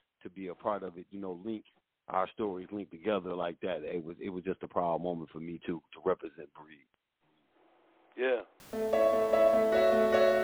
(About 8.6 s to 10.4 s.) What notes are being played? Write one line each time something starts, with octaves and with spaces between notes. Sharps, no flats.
A3
E4 C#5 E5
A3
E4 C#5 E5
A3
F#4 C#5 E5
A3
F#4 C#5 E5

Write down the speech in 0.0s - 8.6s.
to be a part of it. You know, link our stories linked together like that. It was it was just a proud moment for me too to represent Breed. Yeah,